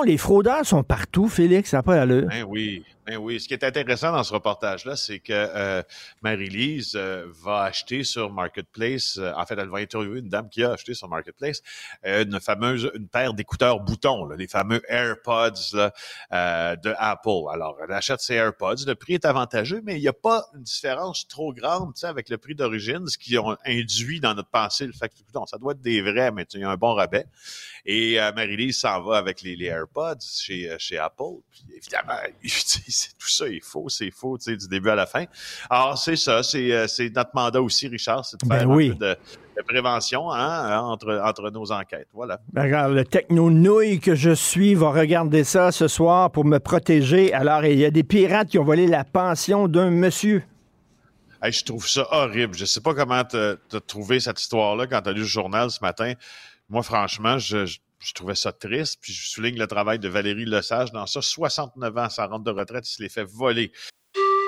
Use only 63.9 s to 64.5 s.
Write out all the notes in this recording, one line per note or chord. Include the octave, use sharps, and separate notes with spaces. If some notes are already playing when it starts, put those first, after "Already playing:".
G4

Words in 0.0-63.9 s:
Hein. les fraudeurs sont partout, Félix, ça n'a pas l'allure. Ben oui, ben oui, ce qui est intéressant dans ce reportage-là, c'est que euh, Marie-Lise euh, va acheter sur Marketplace, euh, en fait, elle va interviewer une dame qui a acheté sur Marketplace une fameuse, une paire d'écouteurs boutons, les fameux AirPods là, de Apple. Alors, elle achète ses AirPods, le prix est avantageux, mais il n'y a pas une différence trop grande avec le prix d'origine, ce qui ont induit dans notre pensée le fait que, ça doit être des vrais, mais il y a un bon rabais. Et Marie-Lise s'en va avec les, les AirPods chez, chez Apple, puis évidemment, tout ça est faux, c'est faux, tu sais, du début à la fin. Alors, c'est ça, c'est, euh, notre mandat aussi, Richard, c'est de ben faire un peu de, prévention hein, entre, entre nos enquêtes. Voilà. Ben, regarde, le techno-nouille que je suis va regarder ça ce soir pour me protéger. Alors, il y a des pirates qui ont volé la pension d'un monsieur. je trouve ça horrible. Je sais pas comment tu as trouvé cette histoire-là quand tu as lu le journal ce matin. Moi, franchement, je je trouvais ça triste, puis je souligne le travail de Valérie Lesage. Dans ça, 69 ans, sa rente de retraite, il se l'est fait voler.